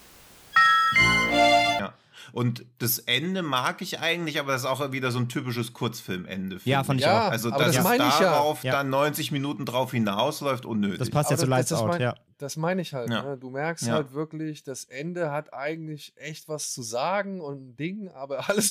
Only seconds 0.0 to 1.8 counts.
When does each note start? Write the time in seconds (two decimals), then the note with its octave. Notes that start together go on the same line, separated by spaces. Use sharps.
0.56 E6 G#6 A#6
0.96 A#1 C6 F#6 C7
1.31 D4 F5